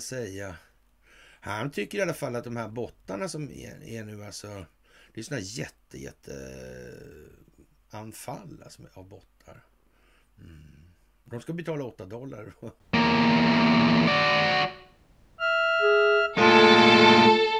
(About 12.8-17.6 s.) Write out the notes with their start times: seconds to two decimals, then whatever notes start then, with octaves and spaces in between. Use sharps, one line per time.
12.94 E2 A#3
14.07 F#4 D5
15.40 E5 F6
15.82 G#4
16.38 A#2 G#3 A3 F4 A4